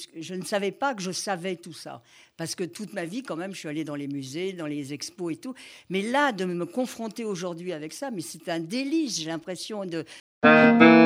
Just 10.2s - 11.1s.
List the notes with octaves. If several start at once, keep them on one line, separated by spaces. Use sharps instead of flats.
D#3 A#3
A#3
E3 A#3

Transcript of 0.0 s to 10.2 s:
je, ne savais pas que je savais tout ça. Parce que toute ma vie quand même je suis allée dans les musées dans les expos et tout. Mais là de me confronter aujourd'hui avec ça mais c'est un délice j'ai l'impression de,